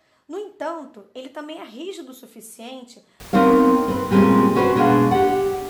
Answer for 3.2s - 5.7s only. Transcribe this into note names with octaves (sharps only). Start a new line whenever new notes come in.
B3 C4 D#4 A#4 C#5 F5
C4 B4
A#2 G3 G#3 A#3 C4 C#4
C#4 F#4 B4 C5 D5
B2 G#3 D4 B4 F5 F#5
G4 F#5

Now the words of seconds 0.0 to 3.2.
no entanto, ele também é rígido o suficiente